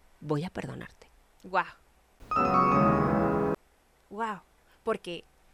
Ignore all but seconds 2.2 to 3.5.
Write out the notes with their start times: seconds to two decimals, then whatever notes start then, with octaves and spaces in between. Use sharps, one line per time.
2.31 D#6
2.36 C#2 C#3 F#3 B3 E6
2.45 D#6
2.54 C#6
2.71 D#2 C#3 E3 G#3 C#4 D#6
3.06 C#2 C#3 E3 G#3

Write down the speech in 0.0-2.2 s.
voy a perdonarte. Wow.